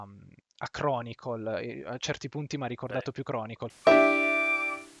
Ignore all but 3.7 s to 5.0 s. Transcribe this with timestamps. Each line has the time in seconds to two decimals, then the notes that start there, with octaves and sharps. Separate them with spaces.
3.87 D4 E4 G4 E5 D6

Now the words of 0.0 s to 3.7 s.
a Chronicle, a certi punti mi ha ricordato Beh. più Chronicle